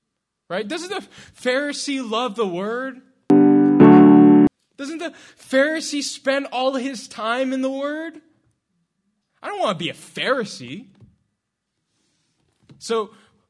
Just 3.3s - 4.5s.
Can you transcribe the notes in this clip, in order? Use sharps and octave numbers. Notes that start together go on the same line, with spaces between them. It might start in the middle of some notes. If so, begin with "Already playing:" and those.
Already playing: D3 G3 B3
D3 F#3 A3